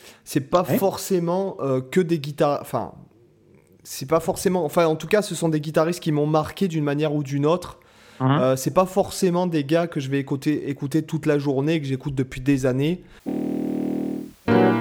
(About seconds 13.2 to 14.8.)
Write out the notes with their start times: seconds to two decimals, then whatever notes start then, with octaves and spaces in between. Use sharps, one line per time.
13.26 D#1
14.48 G2 A#2 E3 F#3 A#3